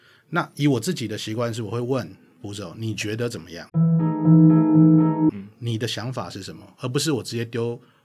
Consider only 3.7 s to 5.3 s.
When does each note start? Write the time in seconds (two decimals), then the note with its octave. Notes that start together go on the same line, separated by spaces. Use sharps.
3.74 E3
3.99 A3 D#4 G#4
4.25 E3
4.49 A3 D#4 G#4
4.74 E3
4.98 A3 D#4 G#4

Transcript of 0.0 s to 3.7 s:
那以我自己的习惯是，我会问捕手，你觉得怎么样？